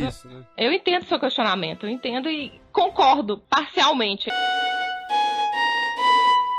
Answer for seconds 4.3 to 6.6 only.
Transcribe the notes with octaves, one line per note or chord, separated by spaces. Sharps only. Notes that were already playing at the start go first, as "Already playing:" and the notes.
Already playing: F#5
G#5
A#5
B5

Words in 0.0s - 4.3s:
é isso, né? Eu entendo seu questionamento, eu entendo e concordo parcialmente